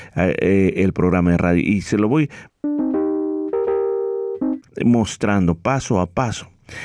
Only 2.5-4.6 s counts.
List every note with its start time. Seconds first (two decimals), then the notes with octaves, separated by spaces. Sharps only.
2.64 D4
2.79 C4 D#4
2.94 D#4 G4
3.53 G4 A#4
3.67 G4 A#4
4.42 C4 D#4